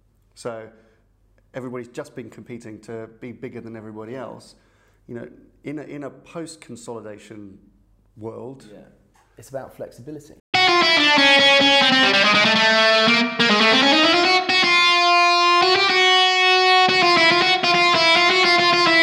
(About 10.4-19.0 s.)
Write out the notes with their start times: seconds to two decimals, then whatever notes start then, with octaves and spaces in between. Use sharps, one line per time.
10.55 F#4
10.69 F4
10.83 E4
10.97 D4
11.18 C#4
11.39 C#4
11.61 C#4
11.82 C4
11.92 C4
12.03 G3
12.13 G3
12.24 G#3
12.34 G#3
12.45 A3
12.56 A3
13.08 A#3
13.40 A#3
13.51 G#3
13.61 A3
13.72 C4
13.83 C#4
13.93 D#4
14.04 E4
14.14 F4
14.25 F#4
14.50 F#4
14.64 F4
15.63 F#4
15.76 G4
15.90 F#4
16.89 F#4
17.03 F4
17.17 E4
17.32 F4
17.42 F#4
17.64 F4
17.74 F4
17.94 E4
18.16 F4
18.30 F#4
18.44 F4
18.58 F4
18.73 F4
18.87 E4